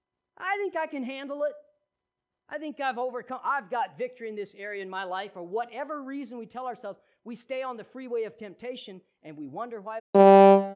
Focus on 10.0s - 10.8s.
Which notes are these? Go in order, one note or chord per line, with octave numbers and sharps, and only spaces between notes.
G3